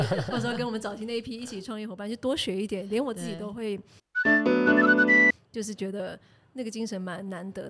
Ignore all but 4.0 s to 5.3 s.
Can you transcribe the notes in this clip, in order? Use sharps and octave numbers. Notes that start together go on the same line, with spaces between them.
F#6
A3 D4 A6
F#3 B3
A3 D4 F#6
A6
E6
F#6
F#6
B6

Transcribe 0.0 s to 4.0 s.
或者说跟我们早期那一批一起创业伙伴就多学一点。连我自己都会